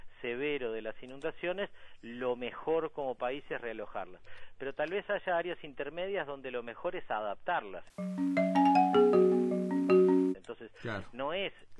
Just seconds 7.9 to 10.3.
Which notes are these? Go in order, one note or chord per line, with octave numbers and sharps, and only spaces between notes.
F#3
C#4
F#3 E5
C#4 G#5
G#5
F#3 F#5
B3 G#4
F#3 F#4
B3
F#3
C#4
F#3 F#4
C#4